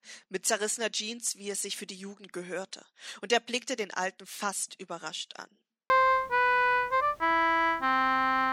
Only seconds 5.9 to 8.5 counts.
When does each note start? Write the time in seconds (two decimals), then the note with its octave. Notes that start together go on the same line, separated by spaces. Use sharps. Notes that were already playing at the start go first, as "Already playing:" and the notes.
Already playing: C5
6.32 B4
6.92 C5
7.02 D5
7.21 E4
7.82 C4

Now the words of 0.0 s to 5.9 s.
mit zerrissener Jeans, wie es sich für die Jugend gehörte, und er blickte den Alten fast überrascht an.